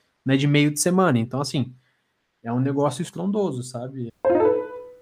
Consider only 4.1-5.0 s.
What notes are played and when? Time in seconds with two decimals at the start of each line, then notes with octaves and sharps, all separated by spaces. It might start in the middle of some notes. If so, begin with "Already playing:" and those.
4.25 C5
4.30 F4
4.35 D#4
4.40 A4
4.45 B4